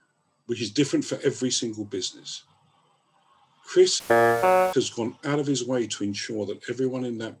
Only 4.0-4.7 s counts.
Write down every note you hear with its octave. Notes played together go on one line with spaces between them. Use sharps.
A#2
F#3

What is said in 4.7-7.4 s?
has gone out of his way to ensure that everyone in that